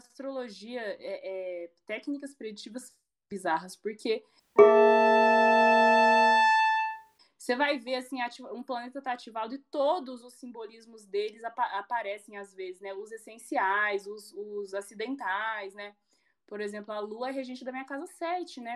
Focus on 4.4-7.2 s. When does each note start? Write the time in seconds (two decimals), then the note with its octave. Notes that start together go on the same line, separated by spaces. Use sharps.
4.59 A#3 G#4 E5 A5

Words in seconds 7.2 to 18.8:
você vai ver assim, um planeta tá ativado e todos os simbolismos deles ap aparecem às vezes, né? Os essenciais, os, os acidentais, né? Por exemplo, a Lua é regente da minha casa 7, né?